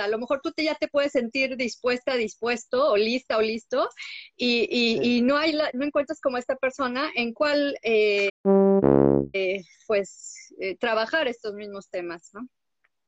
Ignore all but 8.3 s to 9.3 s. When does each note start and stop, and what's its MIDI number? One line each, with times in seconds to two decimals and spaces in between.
8.45 8.82 55
8.82 9.20 37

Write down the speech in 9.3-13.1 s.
pues, trabajar estos mismos temas, ¿no?